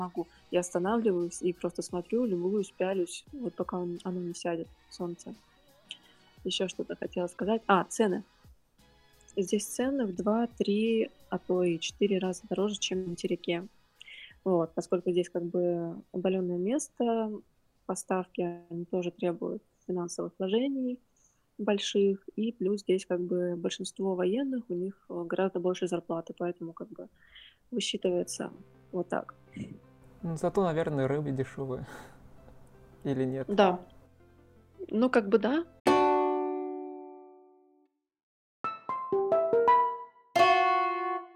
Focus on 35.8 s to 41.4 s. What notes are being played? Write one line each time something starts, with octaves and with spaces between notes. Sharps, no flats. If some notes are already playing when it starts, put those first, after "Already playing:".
D4 F#4
E6
C6
G4
E5
A#4
B5
F4 F#4